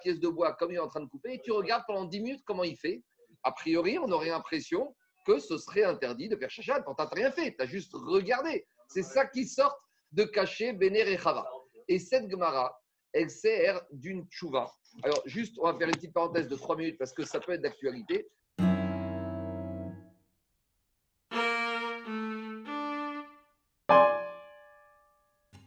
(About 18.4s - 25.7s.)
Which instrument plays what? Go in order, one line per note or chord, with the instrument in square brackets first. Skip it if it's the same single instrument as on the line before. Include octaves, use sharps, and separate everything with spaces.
[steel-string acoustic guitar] F#2 D#3 C4 C#4 E4
[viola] A#3 A#4
A3
D4
[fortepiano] D5 G#5 C6